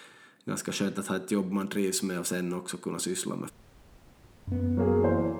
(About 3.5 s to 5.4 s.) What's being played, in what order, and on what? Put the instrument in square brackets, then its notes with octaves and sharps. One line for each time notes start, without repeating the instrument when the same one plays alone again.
[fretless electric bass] F#2 B3
[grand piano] F#3 A#3 G#4
E3 C5